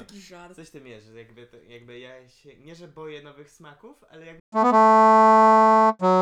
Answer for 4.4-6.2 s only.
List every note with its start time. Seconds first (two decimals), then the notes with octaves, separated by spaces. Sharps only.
4.54 A3
4.62 B3
4.72 A3
6.01 F#3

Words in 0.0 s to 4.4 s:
taki żart. Coś jest, że jakby, to, jakby ja się, nie że boję nowych smaków, ale jak